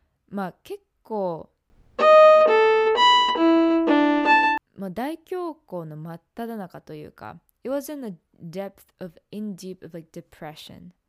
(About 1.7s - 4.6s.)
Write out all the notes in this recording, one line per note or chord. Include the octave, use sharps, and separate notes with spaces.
D#5
A4
B5
E4
D4
A5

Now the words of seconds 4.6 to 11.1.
まあ、大恐慌の真っ只中というか it was in the depth of in deep of like depression